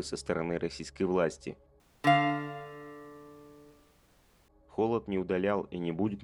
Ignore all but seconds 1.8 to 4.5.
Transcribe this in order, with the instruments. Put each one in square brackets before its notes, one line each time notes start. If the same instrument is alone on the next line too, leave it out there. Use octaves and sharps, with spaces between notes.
[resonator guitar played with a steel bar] D3 F5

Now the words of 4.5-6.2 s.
Холод не удалял и не будет